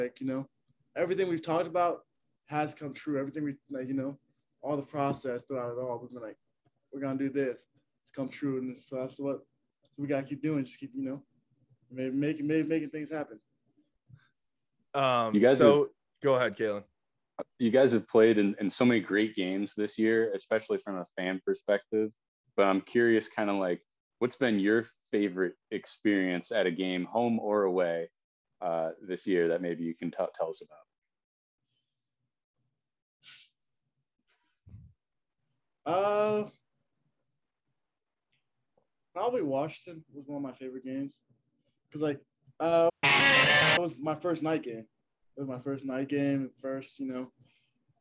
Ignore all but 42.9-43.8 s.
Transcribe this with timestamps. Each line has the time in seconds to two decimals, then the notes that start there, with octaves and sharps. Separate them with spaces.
43.05 C#3 F#4
43.21 C#4
43.33 D2 C4
43.47 D5 F#5
43.61 D#3 G3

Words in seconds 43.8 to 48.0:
it was my first night game. It was my first night game. First, you know,